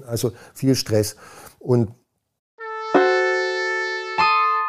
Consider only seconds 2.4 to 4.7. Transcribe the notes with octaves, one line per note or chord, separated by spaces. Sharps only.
A4
F#4 C5
A5 C6 D#6